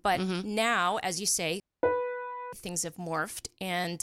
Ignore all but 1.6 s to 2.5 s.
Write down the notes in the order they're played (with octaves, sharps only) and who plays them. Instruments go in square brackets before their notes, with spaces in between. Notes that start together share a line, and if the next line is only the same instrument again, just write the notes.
[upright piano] B4